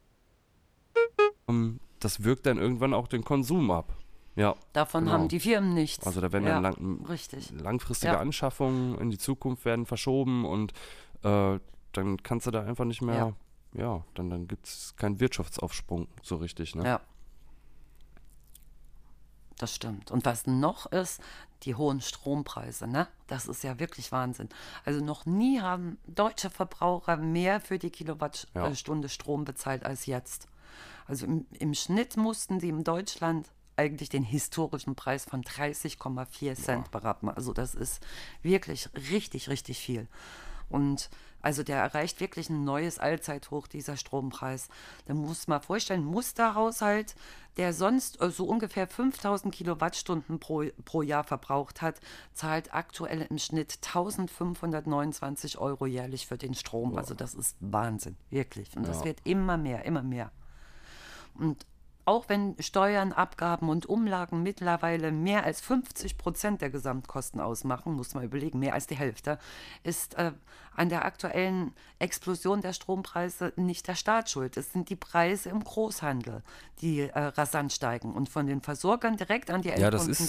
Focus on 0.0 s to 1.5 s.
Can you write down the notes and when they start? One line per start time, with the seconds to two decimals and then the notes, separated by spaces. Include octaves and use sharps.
0.96 A#4
1.19 G#4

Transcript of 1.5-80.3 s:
ähm, das wirkt dann irgendwann auch den Konsum ab. Ja. Davon genau. haben die Firmen nichts. Also da werden ja, dann lang, langfristige Ja. Anschaffungen in die Zukunft werden verschoben und äh, dann kannst du da einfach nicht mehr, ja, dann, dann gibt es keinen Wirtschaftsaufsprung so richtig. Ne? Ja. Das stimmt. Und was noch ist, die hohen Strompreise, ne? Das ist ja wirklich Wahnsinn. Also noch nie haben deutsche Verbraucher mehr für die Kilowattstunde Strom bezahlt als jetzt. Also im, im Schnitt mussten sie in Deutschland eigentlich den historischen Preis von 30,4 Cent beraten. Also das ist wirklich richtig, richtig viel. Und also der erreicht wirklich ein neues Allzeithoch, dieser Strompreis. Da muss man vorstellen, Musterhaushalt, der sonst äh, so ungefähr 5000 Kilowattstunden pro, pro Jahr verbraucht hat, zahlt aktuell im Schnitt 1529 Euro jährlich für den Strom. Also das ist Wahnsinn, wirklich. Und das Ja. wird immer mehr, immer mehr. Und auch wenn Steuern, Abgaben und Umlagen mittlerweile mehr als 50 Prozent der Gesamtkosten ausmachen, muss man überlegen, mehr als die Hälfte, ist äh, an der aktuellen Explosion der Strompreise nicht der Staat schuld. Es sind die Preise im Großhandel, die äh, rasant steigen und von den Versorgern direkt an die Ja, Endkunden das ist,